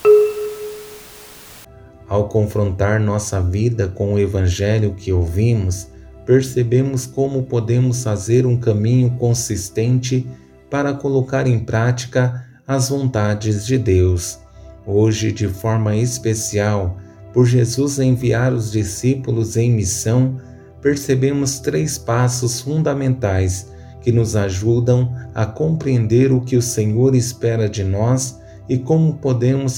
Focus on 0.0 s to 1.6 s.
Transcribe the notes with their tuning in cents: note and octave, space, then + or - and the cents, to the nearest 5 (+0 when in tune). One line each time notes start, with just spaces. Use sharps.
G#4 +25